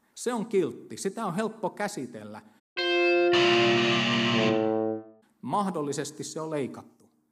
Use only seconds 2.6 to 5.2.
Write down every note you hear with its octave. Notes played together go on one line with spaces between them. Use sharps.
F4 C5
C2 A#2 D5 E5
A2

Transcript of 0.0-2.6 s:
Se on kiltti, sitä on helppo käsitellä.